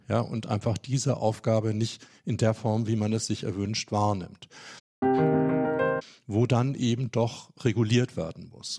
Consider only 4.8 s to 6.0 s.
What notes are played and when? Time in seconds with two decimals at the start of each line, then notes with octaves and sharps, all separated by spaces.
5.02 C3 G4
5.18 D#3
5.33 C3
5.49 D#3
5.64 C3 A#4
5.79 D#3 C5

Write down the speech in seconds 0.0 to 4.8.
Ja, und einfach diese Aufgabe nicht in der Form, wie man es sich erwünscht, wahrnimmt